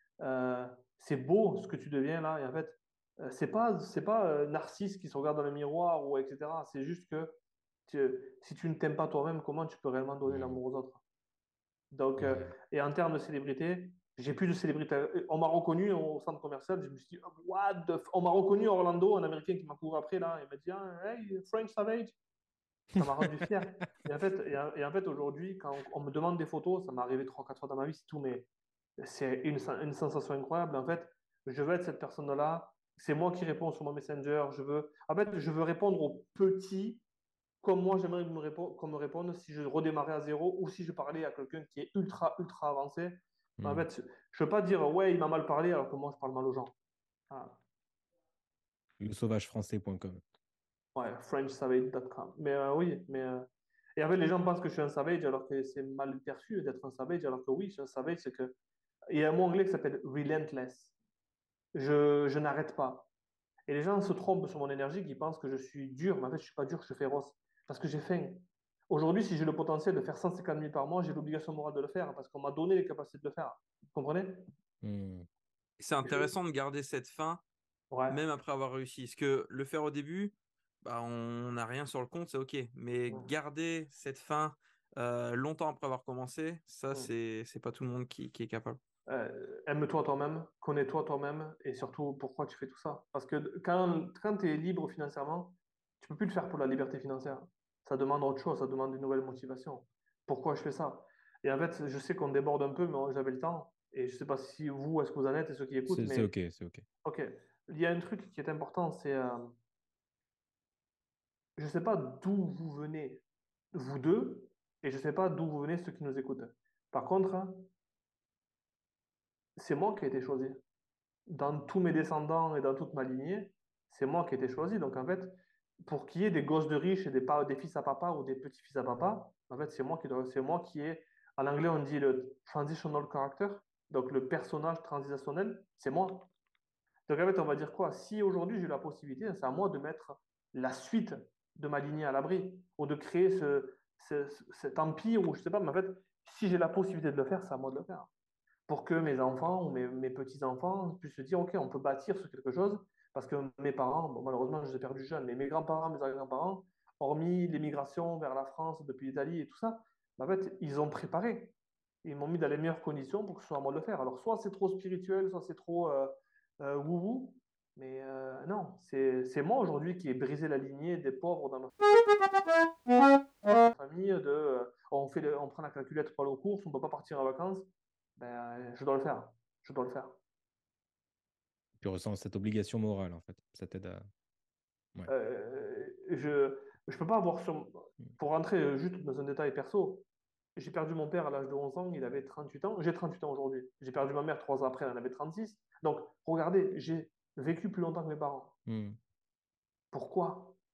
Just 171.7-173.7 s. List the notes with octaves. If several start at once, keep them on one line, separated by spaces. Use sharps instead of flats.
G#4
A#4
G#4
G4
G4
E4
B3
C#4
G#3
A#3